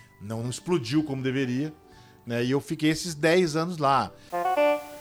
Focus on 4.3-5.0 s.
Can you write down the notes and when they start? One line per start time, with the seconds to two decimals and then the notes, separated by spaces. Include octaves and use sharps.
4.33 F3
4.45 F#4
4.57 D4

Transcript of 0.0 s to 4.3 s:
não, não explodiu como deveria. Né? E eu fiquei esses 10 anos lá.